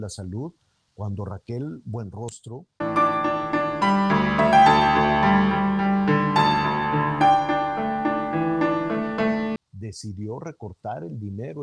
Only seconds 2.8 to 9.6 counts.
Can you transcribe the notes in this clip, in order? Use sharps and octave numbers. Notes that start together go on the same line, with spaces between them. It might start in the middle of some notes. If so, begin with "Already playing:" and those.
Already playing: A2 E3 D4
D4 D6
D4
D4
G3 B5
D2
D2 E5
G5
D2 A5
D2
G3
G3
G3
D3
D2 A5
D2
D3
D4 G5
D4
A3
D4
E3
D4
A3
A3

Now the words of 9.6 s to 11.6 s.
decidió recortar el dinero,